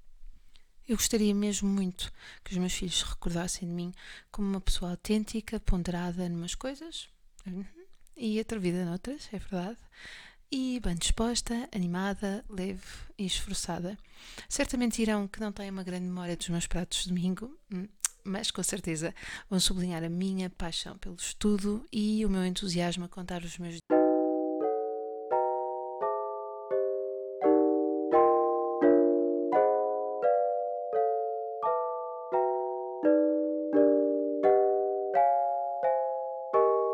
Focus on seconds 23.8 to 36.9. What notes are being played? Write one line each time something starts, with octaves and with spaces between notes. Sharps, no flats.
D#4 F#4 B4 D#5 G5
A4 C#5 F#5
F#4 B4 D#5 G5 A#5
G#4 C5 E5 A5 D6
G4 C5 D#5
D#4 G4 A#4 D5 F#5
F4 A#4 D#5 G5 C6
D4 F4 A#4 C#5 E5
G#4 C5 D#5 F#5 B5
B4 D5 F5
A4 C#5 F5
B4 E5 A5 D6
F#4 B4 E5 G5 A#5
D#4 G#4 B4 D5
D4 G4 A#4 D5
G4 B4 D#5 F#5
C#5 F5 G#5
C5 E5 G#5
G4 A#4 D#5 G#5 C#6